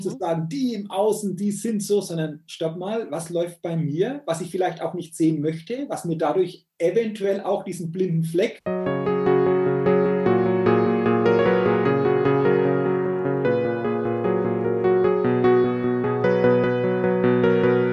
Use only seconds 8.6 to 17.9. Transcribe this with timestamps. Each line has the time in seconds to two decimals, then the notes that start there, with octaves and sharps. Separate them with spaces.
8.66 F#3 D#5
8.86 C#3 C#5
9.06 F#3 G#4
9.26 C#3 F#4
9.46 F#3 G#4
9.66 C#3
9.86 F#3 G#4
10.06 F#3
10.26 A#2 F#4
10.46 F#3
10.66 A#2 G#4
10.86 A#2
11.06 A#2 G#4
11.25 F#3 A#4
11.39 C#5
11.46 F#3 B4
11.66 A#2 G#4
11.85 C#3 G#4
12.05 C#3 F#4
12.25 C#3 G#4
12.45 F#3 A#4
12.65 C#3
12.86 F#3
13.05 F#3
13.25 C#3
13.45 A#2 B4
13.65 A#2
13.84 A#2 G#4
14.05 A#2
14.24 F#3 G#4
14.44 A#2 G#4
14.64 F#3 A#4
14.84 F#3 F#4
15.04 F#3 G#4
15.24 B2
15.44 B2 F#4
15.64 B2
15.84 B2
16.04 B2 G#4
16.24 F#3 B4
16.44 B2 B4
16.64 B2 B4
16.84 F#3
17.04 F#3 B4
17.24 B2
17.43 F#3 A#4
17.63 B2 B4